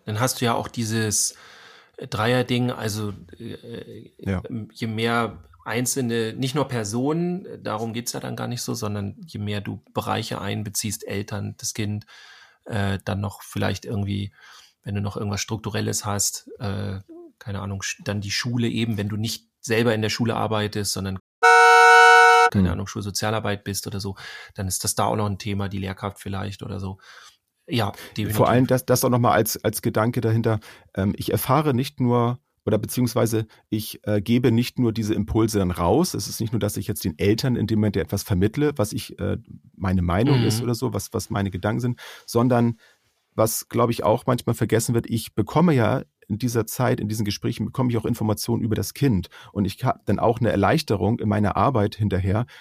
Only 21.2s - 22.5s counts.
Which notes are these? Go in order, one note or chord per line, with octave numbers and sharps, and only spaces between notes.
A#4 F#5 E6 F#6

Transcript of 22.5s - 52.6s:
keine mhm. Ahnung, Schulsozialarbeit bist oder so, dann ist das da auch noch ein Thema, die Lehrkraft vielleicht oder so. Ja, definitiv. Vor allem das, das auch nochmal als, als Gedanke dahinter. Ähm, ich erfahre nicht nur oder beziehungsweise ich äh, gebe nicht nur diese Impulse dann raus. Es ist nicht nur, dass ich jetzt den Eltern in dem Moment etwas vermittle, was ich äh, meine Meinung mhm. ist oder so, was was meine Gedanken sind, sondern was glaube ich auch manchmal vergessen wird, ich bekomme ja in dieser Zeit, in diesen Gesprächen bekomme ich auch Informationen über das Kind. Und ich habe dann auch eine Erleichterung in meiner Arbeit hinterher